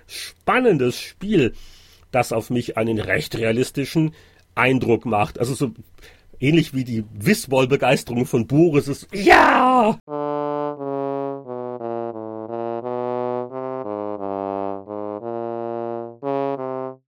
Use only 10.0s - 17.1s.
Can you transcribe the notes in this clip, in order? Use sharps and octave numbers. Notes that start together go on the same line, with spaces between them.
D3
C#3
B2
A#2
A2
A#2
B2
C3
G#2
G2
G#2
A#2
C#3
C3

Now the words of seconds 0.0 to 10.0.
spannendes Spiel, das auf mich einen recht realistischen Eindruck macht. Also so ähnlich wie die Wissball-Begeisterung von Boris ist. Ja!